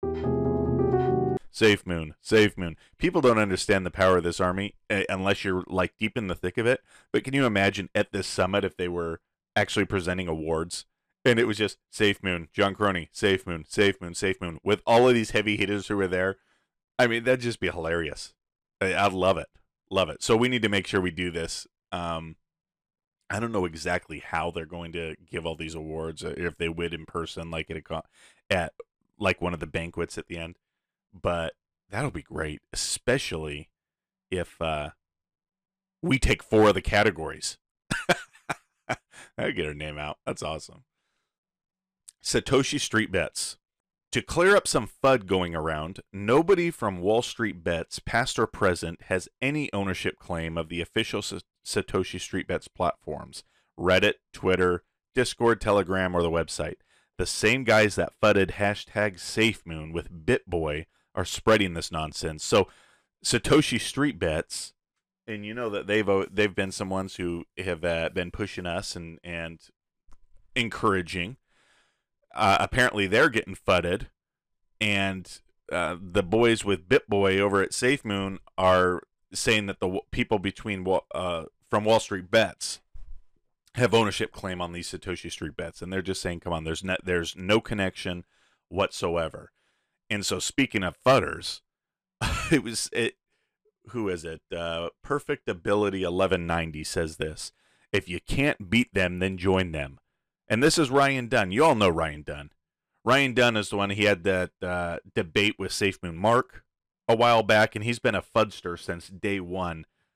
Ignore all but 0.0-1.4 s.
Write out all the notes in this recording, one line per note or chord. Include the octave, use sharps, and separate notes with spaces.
E2 G4
C3 F3 A3 G#4
E2 G#4
C3 F3 A3 G#4
G4
C3
F#4
G4
D#3 F#3 A3